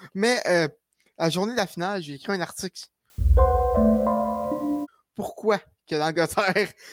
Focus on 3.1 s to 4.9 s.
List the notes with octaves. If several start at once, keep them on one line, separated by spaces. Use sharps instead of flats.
A#1 D#2
B4 C5 F#5 C6
A3 C5 D5 E5
C5 D5 F5 B5 C6
D4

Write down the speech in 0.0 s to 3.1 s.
Mais euh, la journée de la finale, j'ai écrit un article.